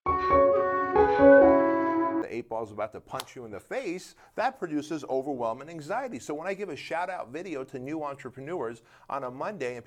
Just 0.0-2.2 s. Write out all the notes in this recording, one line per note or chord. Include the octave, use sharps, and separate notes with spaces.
F#4 C#6
C#5 C#6
G#4
F#4
G#4 B4 G#5
C#4 C#5
E4 F#4 F#5